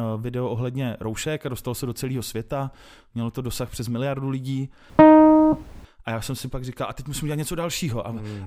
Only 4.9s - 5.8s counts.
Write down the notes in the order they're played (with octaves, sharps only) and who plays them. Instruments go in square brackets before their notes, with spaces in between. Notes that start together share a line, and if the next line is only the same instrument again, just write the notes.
[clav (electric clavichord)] D#4